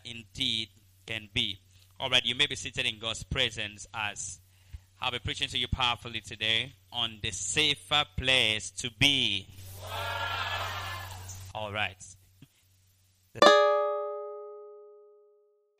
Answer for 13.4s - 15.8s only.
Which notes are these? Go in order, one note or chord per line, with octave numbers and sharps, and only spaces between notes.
G#4 D5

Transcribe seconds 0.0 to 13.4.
indeed can be. All right, you may be seated in God's presence as I'll be preaching to you powerfully today on the safer place to be. All right. The